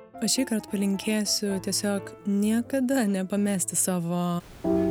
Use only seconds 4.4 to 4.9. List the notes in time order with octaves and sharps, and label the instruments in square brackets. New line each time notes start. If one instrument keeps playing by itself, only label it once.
[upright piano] F#2 F#3 E4 G4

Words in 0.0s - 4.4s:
O šį kartą palinkėsiu tiesiog niekada nepamesti savo